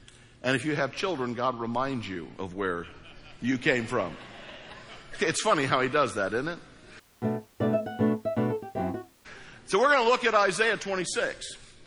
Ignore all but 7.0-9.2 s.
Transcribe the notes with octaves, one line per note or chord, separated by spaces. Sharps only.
B2 A3 D4
B2 A3 D4 D5
E5
F#5
B2 A3 D4
E5
B2 A3 D4 D5
A4
G4
F#2 F#3 C4 E4 G4
F#4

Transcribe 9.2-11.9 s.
So we're going to look at Isaiah 26.